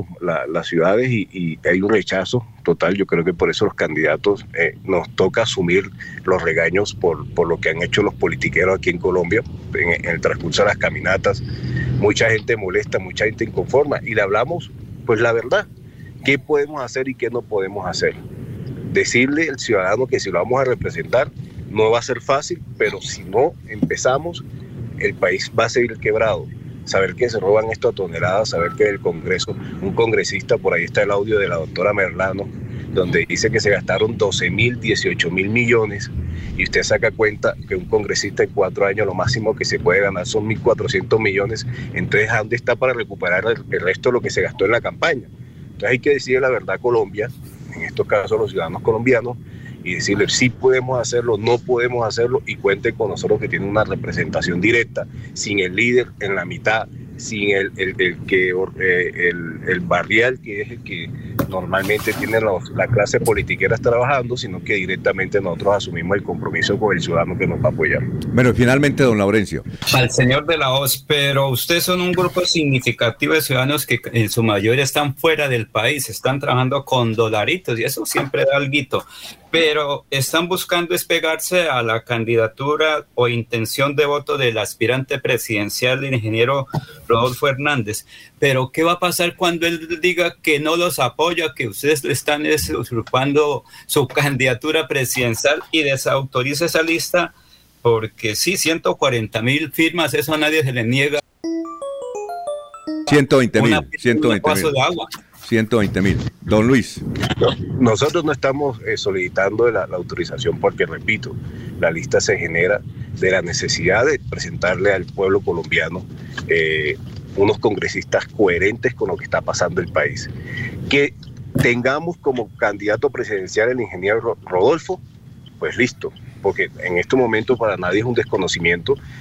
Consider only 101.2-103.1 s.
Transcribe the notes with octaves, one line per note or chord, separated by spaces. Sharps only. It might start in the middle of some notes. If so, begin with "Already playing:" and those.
E4
D6
C#5
B4
G#4
F5
D5
E6
D#4